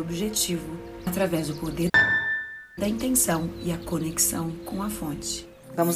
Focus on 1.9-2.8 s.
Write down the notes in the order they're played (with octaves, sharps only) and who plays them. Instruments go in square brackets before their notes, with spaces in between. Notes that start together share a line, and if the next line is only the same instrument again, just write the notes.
[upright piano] A6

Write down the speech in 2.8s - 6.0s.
da intenção e a conexão com a fonte. Vamos